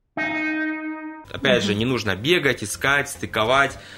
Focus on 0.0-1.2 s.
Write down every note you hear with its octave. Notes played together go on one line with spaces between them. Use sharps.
D#4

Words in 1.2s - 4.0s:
Опять mm-hmm. же, не нужно бегать, искать, стыковать